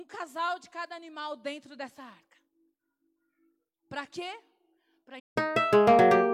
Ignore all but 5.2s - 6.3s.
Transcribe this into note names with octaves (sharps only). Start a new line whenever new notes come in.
D#4
E5
G#3
A#3
F#3
G4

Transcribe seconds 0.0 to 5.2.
casal de cada animal dentro dessa arca. Para quê? Para